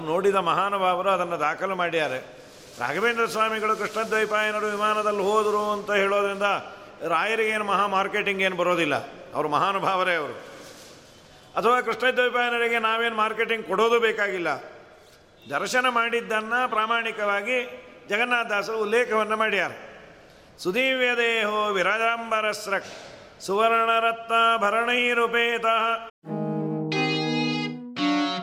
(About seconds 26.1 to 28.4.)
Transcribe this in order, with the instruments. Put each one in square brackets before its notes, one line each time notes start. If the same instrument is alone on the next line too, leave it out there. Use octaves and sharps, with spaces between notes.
[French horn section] D#3 [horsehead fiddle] G#3 A3
[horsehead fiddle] C4 G4 [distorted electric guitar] G#4
[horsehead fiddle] B3
[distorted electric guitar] F#3 [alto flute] D4 [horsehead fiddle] F5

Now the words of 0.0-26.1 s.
ನೋಡಿದ ಮಹಾನುಭಾವರು ಅದನ್ನು ದಾಖಲು ಮಾಡ್ಯಾರೆ. ರಾಘವೇಂದ್ರ ಸ್ವಾಮಿಗಳು ಕೃಷ್ಣದ್ವೈಪಾಯನರು ವಿಮಾನದಲ್ಲಿ ಹೋದರು ಅಂತ ಹೇಳೋದ್ರಿಂದ ರಾಯರಿಗೇನು ಮಹಾ ಮಾರ್ಕೆಟಿಂಗ್ ಏನು ಬರೋದಿಲ್ಲ. ಅವರು ಮಹಾನುಭಾವರೇ ಅವರು. ಅಥವಾ ಕೃಷ್ಣದ್ವೈಪಾಯನರಿಗೆ ನಾವೇನು ಮಾರ್ಕೆಟಿಂಗ್ ಕೊಡೋದು ಬೇಕಾಗಿಲ್ಲ. ದರ್ಶನ ಮಾಡಿದ್ದನ್ನು ಪ್ರಾಮಾಣಿಕವಾಗಿ ಜಗನ್ನಾಥದಾಸರು ಉಲ್ಲೇಖವನ್ನು ಮಾಡ್ಯಾರ. ಸುದೀವ್ಯ ದೇಹೋ ಭರಣೈರುಪೇತ